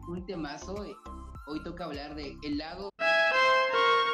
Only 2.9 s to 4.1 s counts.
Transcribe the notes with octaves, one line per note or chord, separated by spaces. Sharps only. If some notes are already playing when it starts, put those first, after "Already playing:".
E5 G#5
C5 C6
A#4 C#6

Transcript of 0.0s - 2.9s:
un temazo, eh, hoy toca hablar de El lado